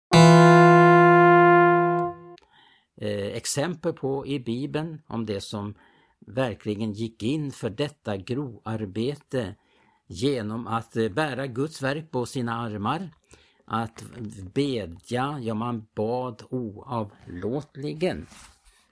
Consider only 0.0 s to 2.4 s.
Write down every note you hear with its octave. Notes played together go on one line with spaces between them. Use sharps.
E3 F4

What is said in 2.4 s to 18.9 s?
Eh, exempel på i Bibeln om det som verkligen gick in för detta groarbete genom att eh, bära Guds verk på sina armar, att bedja, ja man bad oavlåtligen.